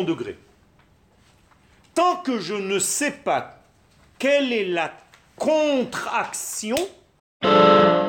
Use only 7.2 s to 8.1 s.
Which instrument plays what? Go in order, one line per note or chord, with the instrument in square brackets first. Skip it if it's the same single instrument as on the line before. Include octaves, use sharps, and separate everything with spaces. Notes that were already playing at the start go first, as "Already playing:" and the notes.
[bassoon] F3 [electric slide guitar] G3 G#4 A4 [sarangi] D4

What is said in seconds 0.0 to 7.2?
degré. Tant que je ne sais pas quelle est la contre-action,